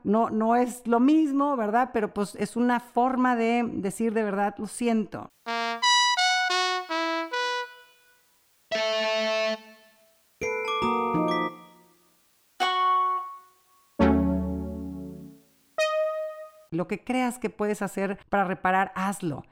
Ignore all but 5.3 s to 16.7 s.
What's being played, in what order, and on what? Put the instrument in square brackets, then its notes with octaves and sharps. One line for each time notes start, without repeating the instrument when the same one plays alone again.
[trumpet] A#3
B5
F#5
F#4
E4
B4
[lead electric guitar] A4 E5
[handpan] A4 B4 [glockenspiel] C7 D7
[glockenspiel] A5 D6
[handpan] A#3 F#4 [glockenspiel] A#5 D#6
[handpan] F3 D#4
[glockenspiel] D6 B6
[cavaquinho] F#4 F#5 C#6
[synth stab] D#2 F#3 A3 C#4
D#5